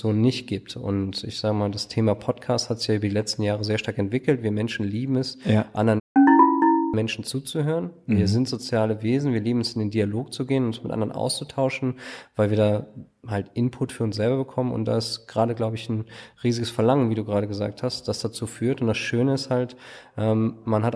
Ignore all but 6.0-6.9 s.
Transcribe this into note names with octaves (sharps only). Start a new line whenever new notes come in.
C#4
E4
F4
E4